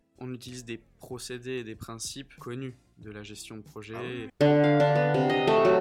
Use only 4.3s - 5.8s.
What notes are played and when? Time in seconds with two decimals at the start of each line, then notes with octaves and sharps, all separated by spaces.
4.41 D3
4.64 F5
4.80 D4
4.95 B3
5.14 C3
5.29 D#5
5.47 A3
5.65 F#3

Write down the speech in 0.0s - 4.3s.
on utilise des procédés et des principes connus de la gestion de projet.